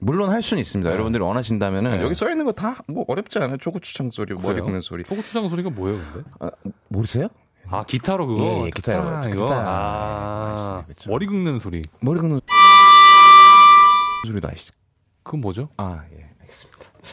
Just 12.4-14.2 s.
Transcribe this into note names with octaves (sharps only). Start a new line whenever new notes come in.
B5 D6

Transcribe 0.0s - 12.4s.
물론 할 수는 있습니다. 네. 여러분들이 원하신다면은 네. 여기 써 있는 거다뭐 어렵지 않아요. 초고추장 소리, 머리 그래요? 긁는 소리. 초고추장 소리가 뭐예요, 근데? 아, 모르세요? 아 기타로 그거. 예, 예, 기타요. 기타, 이거. 기타. 아, 네, 그쵸. 머리 긁는 소리. 머리 긁는